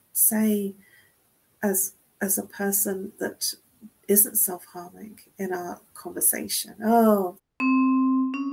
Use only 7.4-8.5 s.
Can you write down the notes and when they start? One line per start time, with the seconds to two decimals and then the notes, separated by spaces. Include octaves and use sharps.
7.60 C4
8.34 C#4